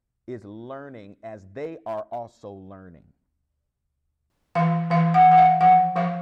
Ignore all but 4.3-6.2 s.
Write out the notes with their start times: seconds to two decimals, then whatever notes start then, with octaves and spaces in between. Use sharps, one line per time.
4.55 E3 F5
4.90 E3 F5
5.14 F#5
5.26 E3
5.31 F#5
5.38 F5
5.61 F3 F#5
5.95 F3 F5